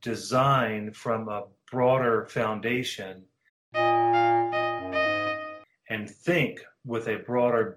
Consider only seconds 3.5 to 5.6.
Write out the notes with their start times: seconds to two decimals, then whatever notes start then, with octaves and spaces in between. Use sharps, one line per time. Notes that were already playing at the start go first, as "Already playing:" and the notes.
3.75 A#2 D#5
4.14 F5
4.53 A#2 D#5
4.80 F#2
4.93 D#5
5.06 G#2